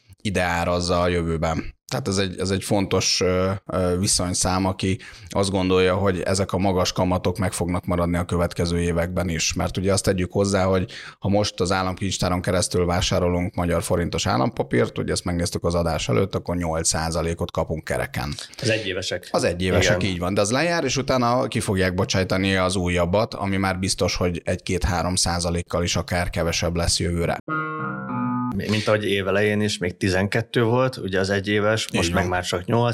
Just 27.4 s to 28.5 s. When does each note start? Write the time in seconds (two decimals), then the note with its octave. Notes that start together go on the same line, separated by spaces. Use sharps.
27.48 D#3
27.79 C2
28.09 B2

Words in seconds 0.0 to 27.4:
ide árazza a jövőben. Tehát ez egy, ez egy fontos viszonyszám, aki azt gondolja, hogy ezek a magas kamatok meg fognak maradni a következő években is. Mert ugye azt tegyük hozzá, hogy ha most az államkincstáron keresztül vásárolunk magyar forintos állampapírt, ugye ezt megnéztük az adás előtt, akkor 8%-ot kapunk kereken. Az egyévesek. Az egyévesek, így van. De az lejár, és utána ki fogják bocsájtani az újabbat, ami már biztos, hogy egy-két-három százalékkal is akár kevesebb lesz jövőre.